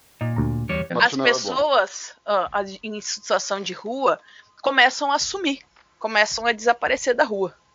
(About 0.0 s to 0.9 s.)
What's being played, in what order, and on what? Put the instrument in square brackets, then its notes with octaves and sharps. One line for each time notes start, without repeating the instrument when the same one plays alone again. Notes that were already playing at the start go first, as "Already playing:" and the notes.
[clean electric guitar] A#2 [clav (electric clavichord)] D#4
[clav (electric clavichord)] D2 A#5
[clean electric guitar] E2 G3 C#5